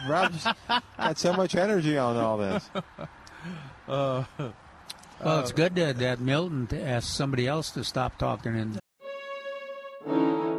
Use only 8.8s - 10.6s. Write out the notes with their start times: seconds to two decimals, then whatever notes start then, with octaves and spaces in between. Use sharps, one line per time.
9.05 C#5
10.05 D3 E3 C#4 D#4 E4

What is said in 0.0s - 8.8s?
Rob's got so much energy on all this. Uh, Well, it's good that, that Milton to ask somebody else to stop talking and just,